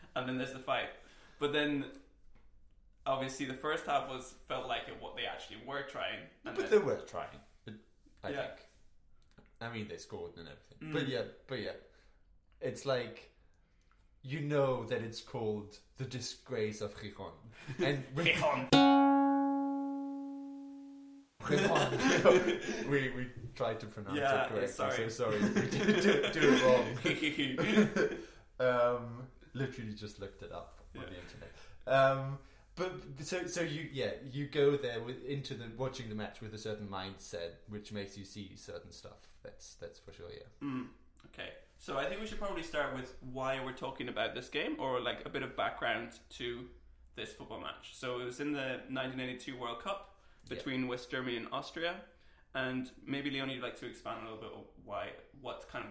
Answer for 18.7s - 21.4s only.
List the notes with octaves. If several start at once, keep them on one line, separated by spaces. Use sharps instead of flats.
C#4 F#5